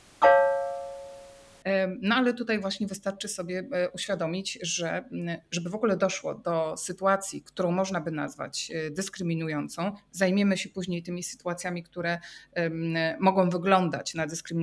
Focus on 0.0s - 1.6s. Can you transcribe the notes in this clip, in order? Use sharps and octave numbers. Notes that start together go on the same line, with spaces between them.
C#5 F5 A5 D6 E6